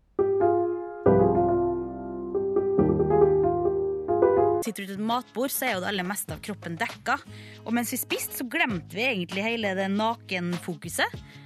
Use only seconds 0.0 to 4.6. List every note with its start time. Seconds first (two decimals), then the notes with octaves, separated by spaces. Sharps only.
0.19 G4
0.40 F4 G#4
1.06 C2 C3 F3 G4 B4
1.19 F4 G#4
1.35 F4
1.48 F4
2.35 G4
2.56 G4
2.78 D#2 D#3 G3 G4
2.89 G4
3.00 G4
3.10 F4 G#4
3.21 G4
3.43 F4
3.65 G4
4.08 F4 G#4
4.22 G4 B4
4.36 F4 G#4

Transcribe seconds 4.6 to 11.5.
sitter rundt et matbord, så er jo det aller meste av kroppen dekka. Og mens vi spiste, så glemte vi egentlig hele det nakenfokuset.